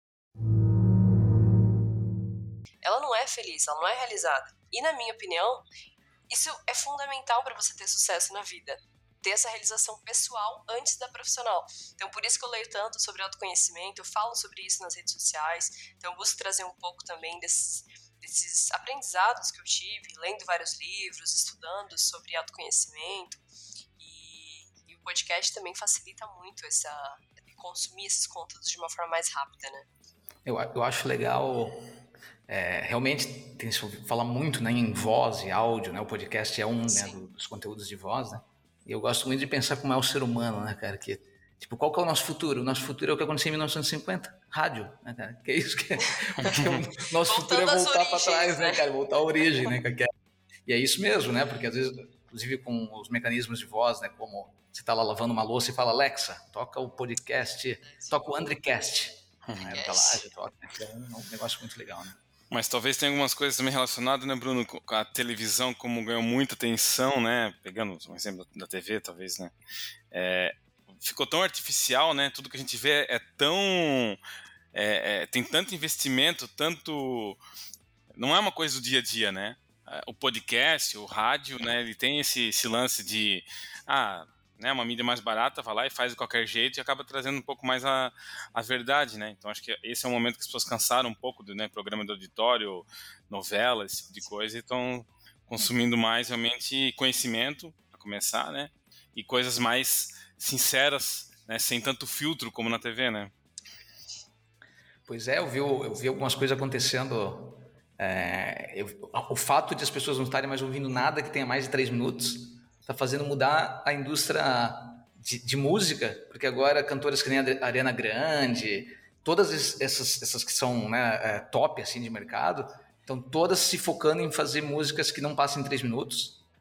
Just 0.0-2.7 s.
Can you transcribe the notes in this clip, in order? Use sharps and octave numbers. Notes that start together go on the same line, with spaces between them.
A1 F#2